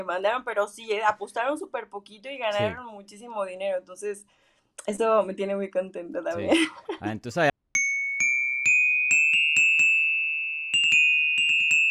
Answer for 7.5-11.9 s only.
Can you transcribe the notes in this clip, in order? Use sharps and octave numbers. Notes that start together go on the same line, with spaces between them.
C#7
D7
D#7
E7
F7
E7
E7
F7
E7
D#7
F7
E7
D#7
E7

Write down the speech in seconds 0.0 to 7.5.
me mandaron, pero sí, eh, apostaron súper poquito y ganaron muchísimo dinero, entonces eso me tiene muy contenta también. Ah, entonces ahí